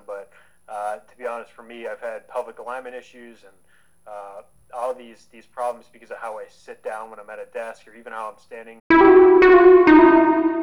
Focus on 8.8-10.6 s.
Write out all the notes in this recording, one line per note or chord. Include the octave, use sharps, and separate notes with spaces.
E4
G4
F#4
F#4
F4
F#4
F4
D#4
E4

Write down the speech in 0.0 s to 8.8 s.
But uh, to be honest, for me, I've had pelvic alignment issues and uh, all these these problems because of how I sit down when I'm at a desk or even how I'm standing.